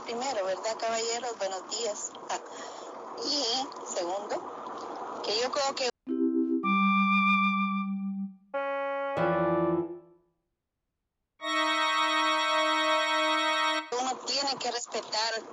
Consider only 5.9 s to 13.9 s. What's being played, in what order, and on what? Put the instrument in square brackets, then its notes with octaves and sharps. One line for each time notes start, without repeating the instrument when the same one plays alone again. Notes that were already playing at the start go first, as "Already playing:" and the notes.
[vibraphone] C4 E4 G4
[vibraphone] G3 [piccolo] D6
[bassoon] C#4
[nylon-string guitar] F2 E3 F3 [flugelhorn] D5
[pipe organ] D#4 D#5 E5 C#6 A#6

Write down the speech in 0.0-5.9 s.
primero, ¿verdad, caballeros? Buenos días. Y segundo, que yo creo que